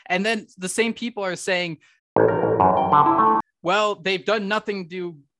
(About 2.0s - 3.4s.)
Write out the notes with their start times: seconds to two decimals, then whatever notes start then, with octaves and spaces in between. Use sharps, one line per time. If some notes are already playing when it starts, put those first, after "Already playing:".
2.16 A1
2.28 A#4
2.43 A1
2.60 F#2
2.77 G5
2.92 D3
3.06 E4
3.18 A3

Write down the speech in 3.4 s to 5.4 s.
well, they've done nothing to